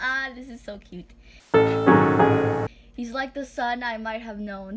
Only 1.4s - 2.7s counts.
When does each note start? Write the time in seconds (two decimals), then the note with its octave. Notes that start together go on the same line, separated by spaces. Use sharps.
1.54 A1 A4
1.86 G#2 D#3 F#3 C#4 G#4
2.19 A1 G#4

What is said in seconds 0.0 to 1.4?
Ah, this is so cute.